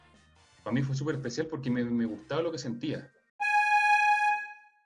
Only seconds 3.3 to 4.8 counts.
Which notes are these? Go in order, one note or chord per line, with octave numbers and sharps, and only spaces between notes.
G#5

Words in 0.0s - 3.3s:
para mí fue súper especial porque me, me gustaba lo que sentía,